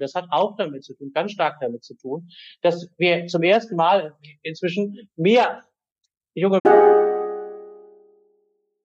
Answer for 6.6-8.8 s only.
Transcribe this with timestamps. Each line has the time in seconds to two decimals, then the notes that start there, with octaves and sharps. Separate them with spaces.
6.65 F4 G4 G#4 D#5 F#5